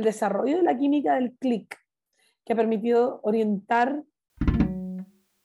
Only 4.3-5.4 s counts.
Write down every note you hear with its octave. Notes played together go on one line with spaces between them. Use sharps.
D#4
F4
A#3
F#3